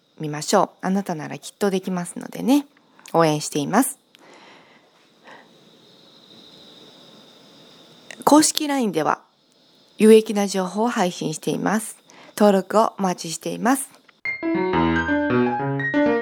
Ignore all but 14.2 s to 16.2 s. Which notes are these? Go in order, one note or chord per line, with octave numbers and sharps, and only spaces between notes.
C7
E4
F#3
E2
G6
D4
B2
G#5
C#3
A#6
D4
A#3